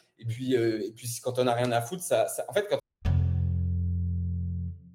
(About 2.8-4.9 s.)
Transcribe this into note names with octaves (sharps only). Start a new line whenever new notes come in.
F2 C3